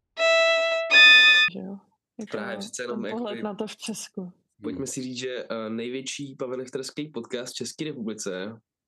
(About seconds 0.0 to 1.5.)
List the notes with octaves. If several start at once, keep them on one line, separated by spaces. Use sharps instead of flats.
E5
D#6 A6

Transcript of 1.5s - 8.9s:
že jo? Jako Právě přece jenom jako pohled na to v Česku. Pojďme si říct, že uh, největší pavelechterský podcast v České republice